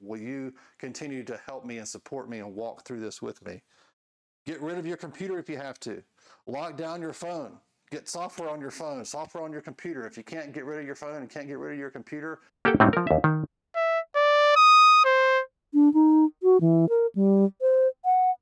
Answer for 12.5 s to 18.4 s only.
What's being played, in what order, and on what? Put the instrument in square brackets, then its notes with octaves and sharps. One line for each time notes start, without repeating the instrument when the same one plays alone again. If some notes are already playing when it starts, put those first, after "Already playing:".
[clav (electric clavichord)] A#3 G4 A4 F#5 G5 A5
A2 F#3 G3 C4 D#4
F3 A#4
D#2 E5
D#3
[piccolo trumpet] E5
D5
D#6
C5
[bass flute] D4
D#4
F#4
E3
A#4
G3
C5
F#5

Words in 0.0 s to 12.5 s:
Will you continue to help me and support me and walk through this with me?" Get rid of your computer if you have to. Lock down your phone. Get software on your phone, software on your computer. If you can't get rid of your phone and can't get rid of your computer,